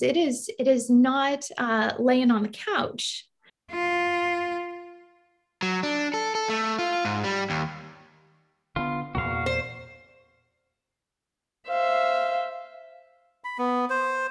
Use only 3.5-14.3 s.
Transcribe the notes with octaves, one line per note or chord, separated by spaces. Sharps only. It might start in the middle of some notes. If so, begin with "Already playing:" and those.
F4
F#3
D4
A4
A4
A3
F4
G#2
G3
D#2
D3 B3 F4
E2 A#2 A#3 F#4 F5
C5
C5 E5 F5
B5
B3
C5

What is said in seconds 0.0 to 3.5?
It is it is not uh, laying on the couch.